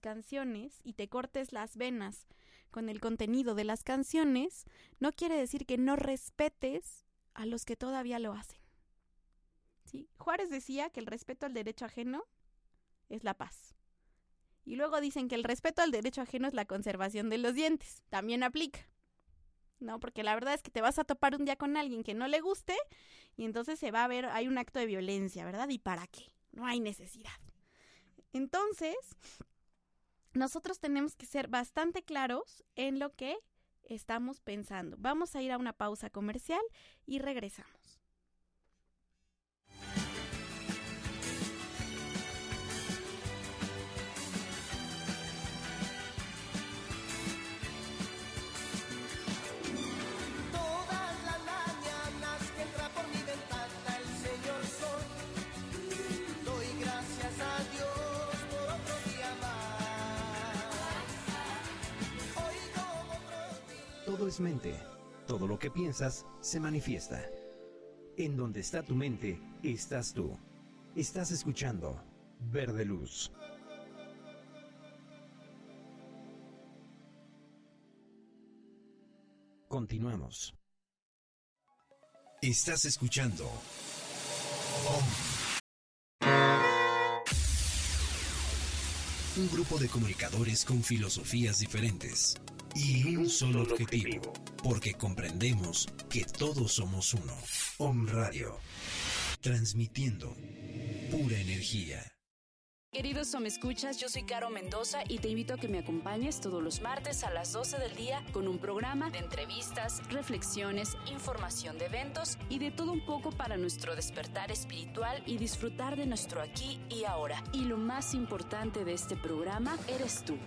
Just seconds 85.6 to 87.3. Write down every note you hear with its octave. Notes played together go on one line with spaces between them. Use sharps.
A#2 C#3
B4